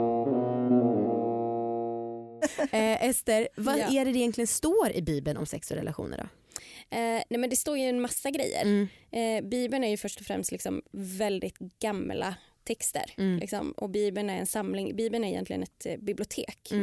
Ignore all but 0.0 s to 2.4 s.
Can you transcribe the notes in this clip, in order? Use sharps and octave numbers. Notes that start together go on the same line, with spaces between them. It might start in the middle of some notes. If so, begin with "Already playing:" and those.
Already playing: A#2
C#3
B2
B2
A#2
G#2
A#2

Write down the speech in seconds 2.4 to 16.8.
Eh, Ester, vad Ja. är det det egentligen står i bibeln om sex och relationer då? eh, nej men det står ju en massa grejer. Mm. Eh, Bibeln är ju först och främst liksom väldigt gamla texter. Mm. Liksom. Och Bibeln är en samling, Bibeln är egentligen ett eh, bibliotek Mm.